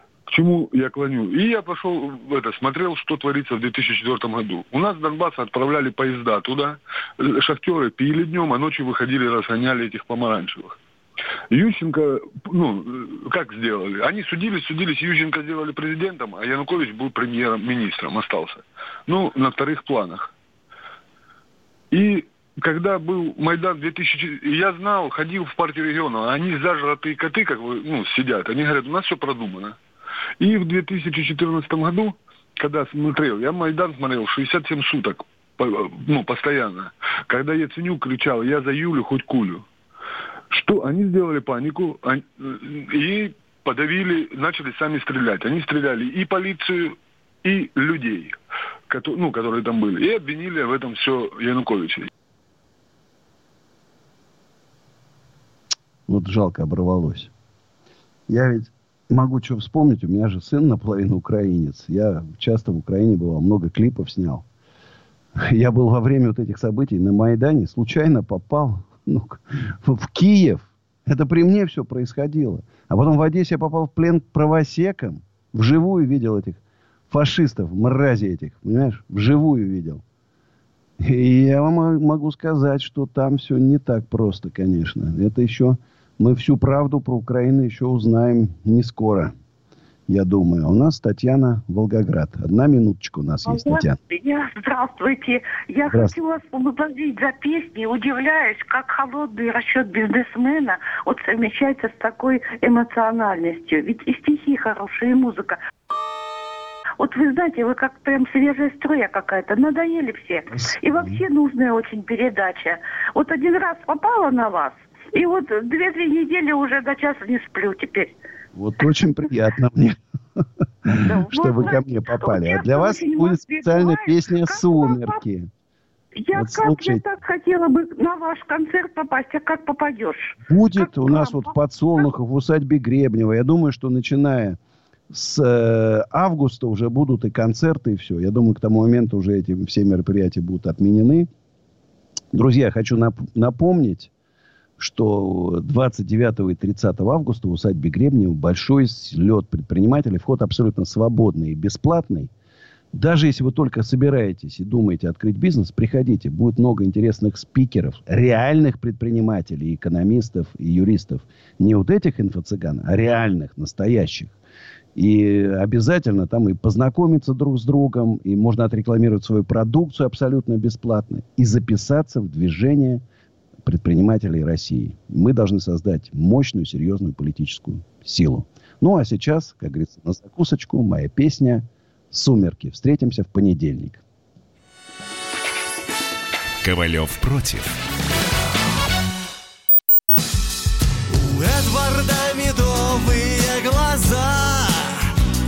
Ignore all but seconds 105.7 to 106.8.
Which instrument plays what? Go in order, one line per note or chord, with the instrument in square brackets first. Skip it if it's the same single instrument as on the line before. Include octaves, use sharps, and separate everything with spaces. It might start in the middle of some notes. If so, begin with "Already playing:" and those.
[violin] A4 D#5 [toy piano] D6